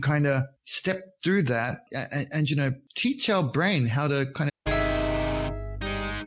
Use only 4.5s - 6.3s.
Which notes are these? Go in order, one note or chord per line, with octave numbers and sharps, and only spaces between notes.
G1 C3 D#3 D#4 G#4 E5
G3 G#3 D#4